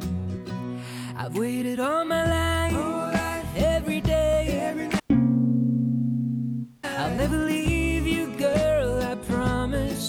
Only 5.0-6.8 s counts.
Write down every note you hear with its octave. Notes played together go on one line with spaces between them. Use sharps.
C3 A#3 C4 C#4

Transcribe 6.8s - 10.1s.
I'll never leave you, girl, I promise.